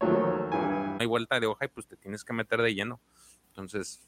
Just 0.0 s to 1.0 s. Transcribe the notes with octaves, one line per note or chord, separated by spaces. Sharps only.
D#2 D#3 F3 F#3 A3 C#5
G2 E3 G#5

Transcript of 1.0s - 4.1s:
hay vuelta de hoja y pues te tienes que meter de lleno. Entonces,